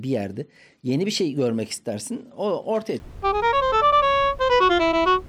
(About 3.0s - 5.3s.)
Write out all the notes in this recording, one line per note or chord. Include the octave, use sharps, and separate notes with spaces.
G4
G#4
A#4
C#5
C5
A4
D5
D5
C#5
C5
B4
F#4
F4
E4
E4
F#4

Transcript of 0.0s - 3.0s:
bir yerde yeni bir şey görmek istersin. O ortaya